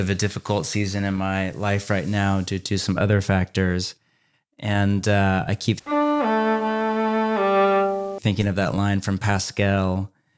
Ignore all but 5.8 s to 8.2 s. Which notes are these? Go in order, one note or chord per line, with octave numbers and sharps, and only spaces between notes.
D4
A3
A3
G3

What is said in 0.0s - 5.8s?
of a difficult season in my life right now due to some other factors. And uh, I keep